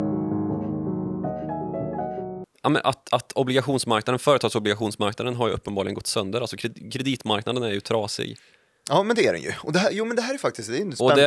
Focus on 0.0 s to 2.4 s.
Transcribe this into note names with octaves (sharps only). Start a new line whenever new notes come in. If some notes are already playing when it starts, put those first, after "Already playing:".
Already playing: C#2 G#2 D#3 C#5
F#3
G#2
D#2
D#3
F#3
D#2
D#2 D#5 F#5
D#3
E5 G#5
F#3
C#5 E5
D#2
G#5
F#3 D#5 F#5
F#3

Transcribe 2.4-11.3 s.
ja, men att, att obligationsmarknaden, företagsobligationsmarknaden har ju uppenbarligen gått sönder. Alltså kred- kreditmarknaden är ju trasig. Ja, men det är den ju. Och det här, jo, men det här är faktiskt det är en Och spännande, det,